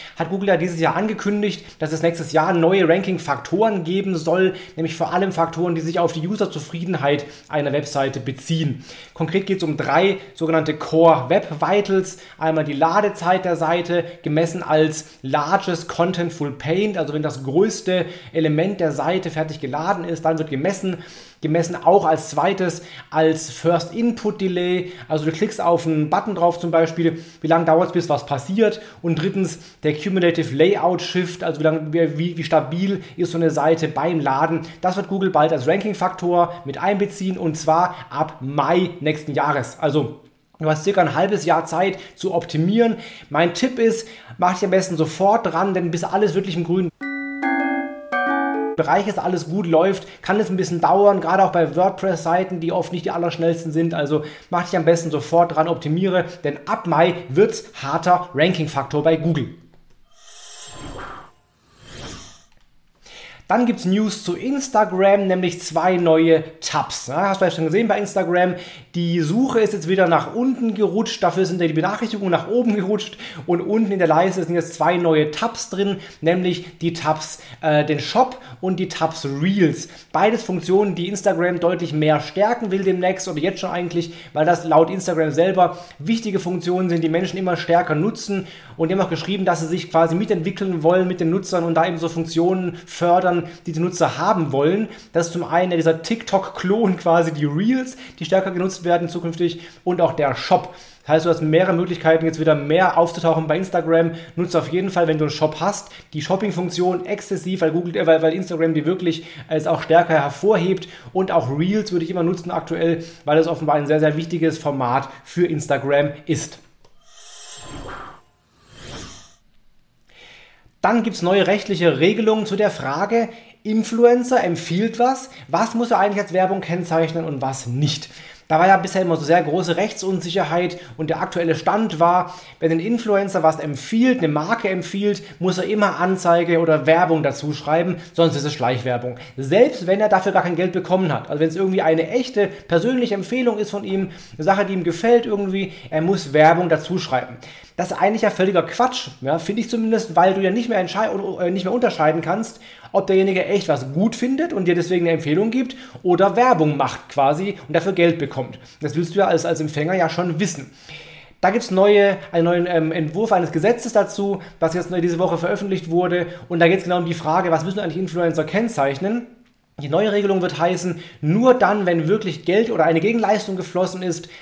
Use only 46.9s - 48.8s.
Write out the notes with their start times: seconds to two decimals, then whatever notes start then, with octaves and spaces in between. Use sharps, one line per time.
47.01 C#4 B6
47.42 C4 C#4 E4 G5 G#6 C7
47.60 D5
48.12 B3 C#5 F#5 D6 G6 C#7
48.27 C#4 E4 G#5
48.54 A4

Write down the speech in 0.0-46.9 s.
Hat Google ja dieses Jahr angekündigt, dass es nächstes Jahr neue Ranking-Faktoren geben soll, nämlich vor allem Faktoren, die sich auf die User-Zufriedenheit einer Webseite beziehen. Konkret geht es um drei sogenannte Core Web Vitals. Einmal die Ladezeit der Seite, gemessen als Largest Contentful Paint, also wenn das größte Element der Seite fertig geladen ist, dann wird gemessen gemessen auch als zweites als First Input Delay. Also du klickst auf einen Button drauf zum Beispiel, wie lange dauert es, bis was passiert. Und drittens der Cumulative Layout Shift, also wie, lang, wie, wie stabil ist so eine Seite beim Laden. Das wird Google bald als Ranking-Faktor mit einbeziehen und zwar ab Mai nächsten Jahres. Also Du hast circa ein halbes Jahr Zeit zu optimieren. Mein Tipp ist, mach dich am besten sofort dran, denn bis alles wirklich im grünen